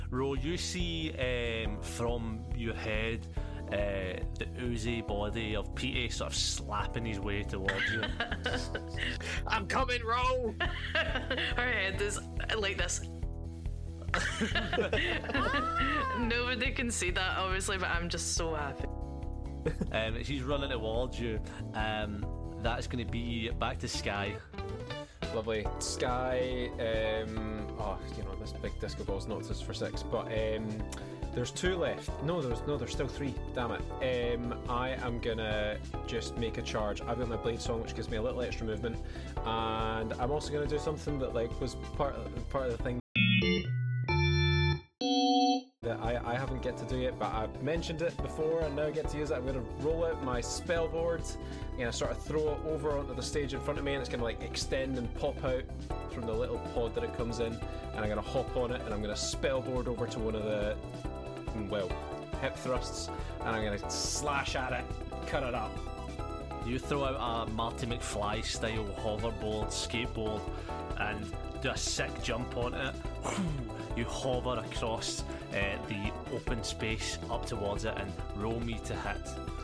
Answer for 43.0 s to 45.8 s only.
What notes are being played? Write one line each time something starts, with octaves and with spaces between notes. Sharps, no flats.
A#2 F#3 G#3 A3
D2 F3 F#3 F4 A4
B2
E2 D3 F4 A5
C4 C#4 B4 F#5